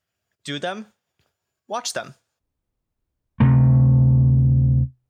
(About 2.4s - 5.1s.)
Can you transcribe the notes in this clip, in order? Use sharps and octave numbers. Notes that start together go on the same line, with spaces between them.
D2 C3 A3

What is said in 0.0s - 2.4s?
Do them, watch them.